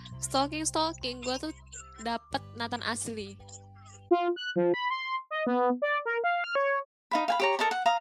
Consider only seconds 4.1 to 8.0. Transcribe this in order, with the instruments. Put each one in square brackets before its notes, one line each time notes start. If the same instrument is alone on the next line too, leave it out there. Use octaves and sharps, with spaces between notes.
[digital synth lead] F4
F#6
F3
B5
C6
D#5
B3
D5
A#4
F5
F6
C#5
[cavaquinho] D#4 F5 B5
F5 G#5 B5
G4 C#5 A#5
A4 A#4 D#5 A#5
F#5
F5 A#5 D#6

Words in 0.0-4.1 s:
stalking stalking, gue tuh dapet Nathan asli.